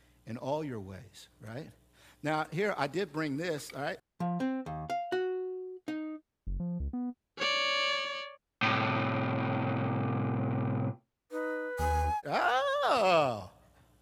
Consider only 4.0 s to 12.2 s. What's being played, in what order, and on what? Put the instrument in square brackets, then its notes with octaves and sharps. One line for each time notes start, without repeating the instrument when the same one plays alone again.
[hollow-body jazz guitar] F3
C4
D#2
F5
F#4
D#4
[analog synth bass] F#1
F3
C#2
B3
[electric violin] C#5 D5
[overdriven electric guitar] A2 C3
[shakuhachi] D#4 [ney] B4
[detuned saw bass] D#2 [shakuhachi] G#5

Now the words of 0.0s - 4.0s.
in all your ways, right? Now, here, I did bring this, all right?